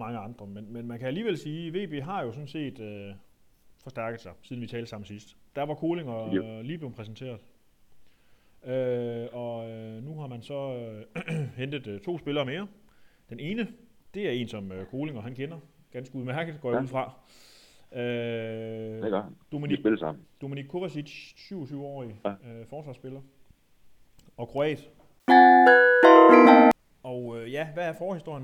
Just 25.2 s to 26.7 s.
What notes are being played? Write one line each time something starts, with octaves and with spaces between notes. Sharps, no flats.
C4 F4 F#5 G#5 A6
B4 F#6 G#6
E4 F#4 B4 D#5 F5 C6
A#4
B3 D#4 A#4 B6 D7
A#3 C4 D#5 F5 G5 A5